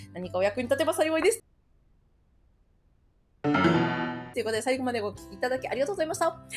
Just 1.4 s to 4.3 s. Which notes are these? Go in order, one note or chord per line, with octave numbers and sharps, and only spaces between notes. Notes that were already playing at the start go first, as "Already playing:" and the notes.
D3
F#2
E3
B2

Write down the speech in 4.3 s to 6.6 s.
ということで最後までご聞きいただきありがとうございました。